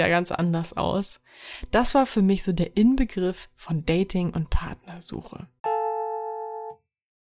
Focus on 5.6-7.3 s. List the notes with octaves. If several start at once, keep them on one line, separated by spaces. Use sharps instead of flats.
A4 F5 G#5 A5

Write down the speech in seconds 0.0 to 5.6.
ja ganz anders aus. Das war für mich so der Inbegriff von Dating und Partnersuche.